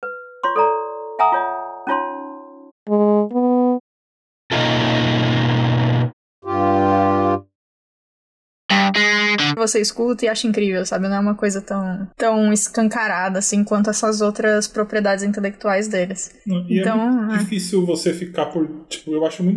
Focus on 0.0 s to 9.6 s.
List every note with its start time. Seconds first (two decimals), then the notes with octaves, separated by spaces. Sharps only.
0.03 B4
0.43 F4 C#5 C6 C#6
0.56 A4 D5 A#5
1.19 E5 F#5 G#5 A#5 D#6 E6
1.32 F4 C#5 D#5
1.87 C#4 D#4 F4 C#5 A5 C6
2.89 G#3
3.32 B3
4.52 B2 A#3 C#4 D#4 F4 A4
6.45 G2 F4 G4
8.71 G2
8.95 G#3
9.40 D3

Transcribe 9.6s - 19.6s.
você escuta e acha incrível, sabe? Não é uma coisa tão, tão escancarada, assim, quanto essas outras propriedades intelectuais deles. E então, é muito difícil você ficar por. Tipo, eu acho muito